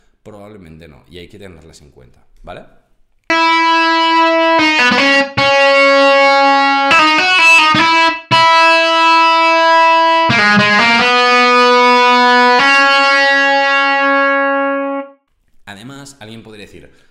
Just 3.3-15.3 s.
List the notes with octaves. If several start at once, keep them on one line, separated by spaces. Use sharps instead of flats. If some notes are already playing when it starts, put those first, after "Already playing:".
Already playing: E4
D#4
B3
B3
C#4
C#4
E4
D#4
F#4
E4
D#4
D#4
E4
E4
A#3
G#3
G#3
A#3
B3
C#4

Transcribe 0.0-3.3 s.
probablemente no y hay que tenerlas en cuenta, ¿vale?